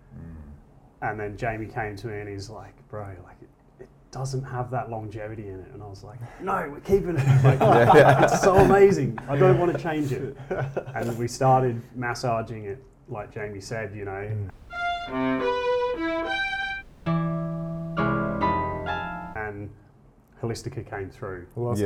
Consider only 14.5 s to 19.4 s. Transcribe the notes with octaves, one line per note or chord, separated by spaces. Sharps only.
F5
C3
B4
E4
G5
E3 E4 D5
C2 G#3 E4 C#5 D5 F6
F1 D#4 G4 A5 B5 D#6
F5 G#5 A5 E6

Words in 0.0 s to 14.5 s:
Mm. And then Jaime came to me and he's like, bro, like it, it doesn't have that longevity in it. And I was like, no, we're keeping it. Like, it's so amazing. I don't want to change it. And we started massaging it, like Jaime said, you know, Mm.